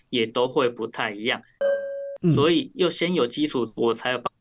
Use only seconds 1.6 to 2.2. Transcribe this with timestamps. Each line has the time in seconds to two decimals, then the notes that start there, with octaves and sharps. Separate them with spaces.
1.61 C#5